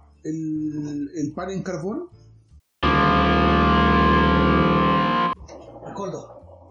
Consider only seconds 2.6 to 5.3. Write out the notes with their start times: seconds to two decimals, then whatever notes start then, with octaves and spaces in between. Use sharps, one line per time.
2.83 D#1 D2 F3 A#3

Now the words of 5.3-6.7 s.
Rescoldo.